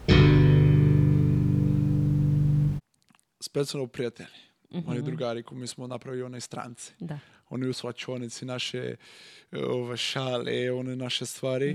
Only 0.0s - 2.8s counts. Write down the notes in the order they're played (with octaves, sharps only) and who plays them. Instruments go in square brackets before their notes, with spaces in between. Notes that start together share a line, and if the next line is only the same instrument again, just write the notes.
[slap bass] G1 G2 B2 D3